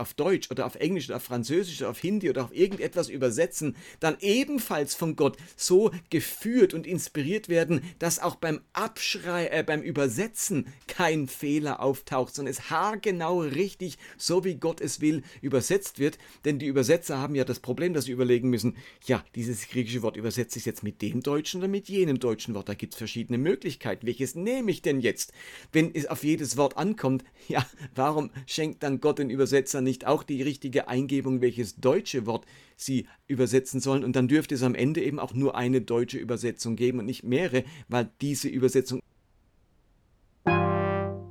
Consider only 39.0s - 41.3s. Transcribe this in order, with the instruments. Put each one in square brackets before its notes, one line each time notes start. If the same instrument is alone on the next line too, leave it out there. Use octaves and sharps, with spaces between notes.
[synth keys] G2 E3 [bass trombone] G3 [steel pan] F4 G#5